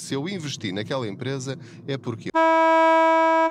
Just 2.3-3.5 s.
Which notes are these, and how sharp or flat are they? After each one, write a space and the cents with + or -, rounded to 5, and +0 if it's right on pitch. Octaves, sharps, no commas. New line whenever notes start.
E4 -25